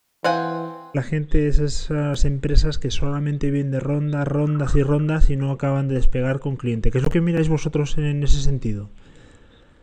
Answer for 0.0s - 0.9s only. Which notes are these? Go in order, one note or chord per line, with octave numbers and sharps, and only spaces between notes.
E3 C4 C5 F5 F#5 G#5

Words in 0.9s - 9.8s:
la gente, es esas empresas que solamente viven de rondas, rondas y rondas y no acaban de despegar con cliente. ¿Qué es lo que miráis vosotros en ese sentido?